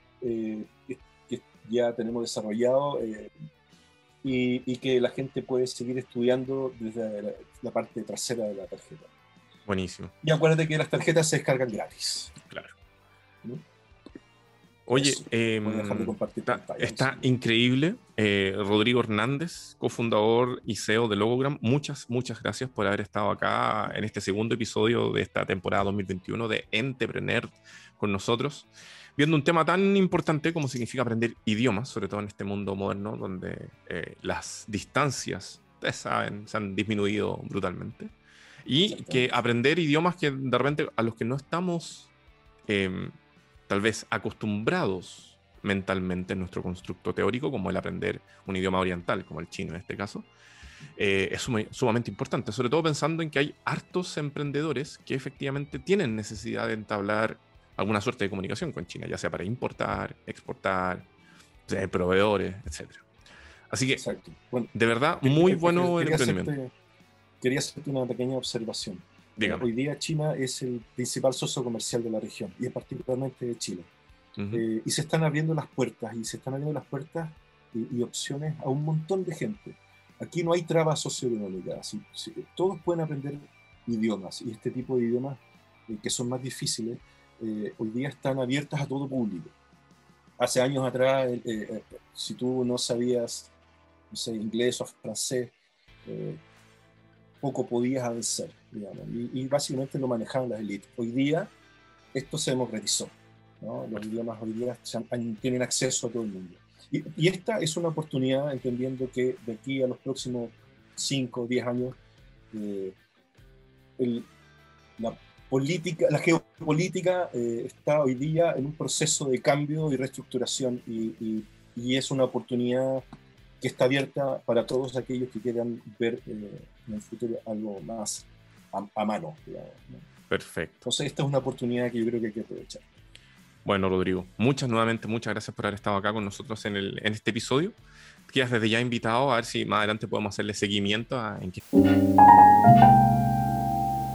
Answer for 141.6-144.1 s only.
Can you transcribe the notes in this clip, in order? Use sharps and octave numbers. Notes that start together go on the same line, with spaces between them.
G2 G3 C#4
G#5
A#5
G#5
C2 A#2 G#3 F5
G5